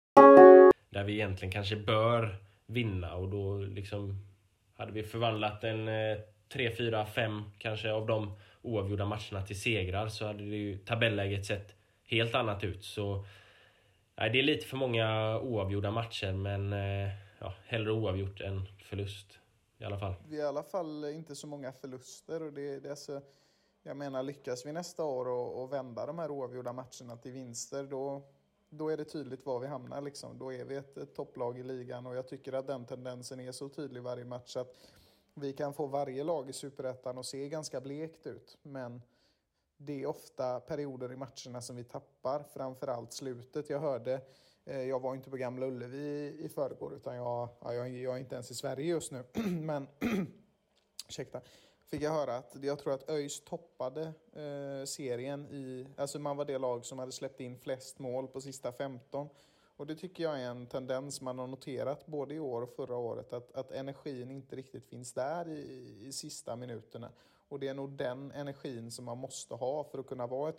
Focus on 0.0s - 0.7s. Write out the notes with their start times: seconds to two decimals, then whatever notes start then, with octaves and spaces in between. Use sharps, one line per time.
0.17 C#4 G#4
0.37 F#4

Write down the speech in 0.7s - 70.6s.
där vi egentligen kanske bör vinna och då liksom hade vi förvandlat en eh, tre, fyra, fem kanske av de oavgjorda matcherna till segrar så hade det ju tabelläget sett helt annat ut. Så nej, det är lite för många oavgjorda matcher men eh, ja, hellre oavgjort än förlust i alla fall. Vi har i alla fall inte så många förluster och det, det är så, jag menar lyckas vi nästa år och, och vända de här oavgjorda matcherna till vinster då då är det tydligt var vi hamnar. Liksom. Då är vi ett, ett topplag i ligan och jag tycker att den tendensen är så tydlig varje match att vi kan få varje lag i Superettan att se ganska blekt ut, men det är ofta perioder i matcherna som vi tappar, framförallt slutet. Jag hörde eh, jag var inte på Gamla Ullevi i förrgår utan jag, jag, jag är inte ens i Sverige just nu. Men ursäkta, fick jag höra att jag tror att ÖIS toppade eh, serien i, alltså man var det lag som hade släppt in flest mål på sista 15. Och det tycker jag är en tendens man har noterat både i år och förra året, att, att energin inte riktigt finns där i, i sista minuterna. Och det är nog den energin som man måste ha för att kunna vara ett